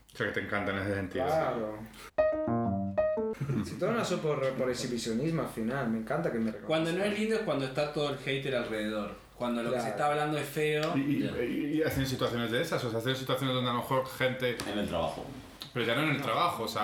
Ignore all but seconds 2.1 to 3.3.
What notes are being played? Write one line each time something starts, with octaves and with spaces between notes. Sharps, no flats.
D#5
D#4
A#2
G2
D#5
A3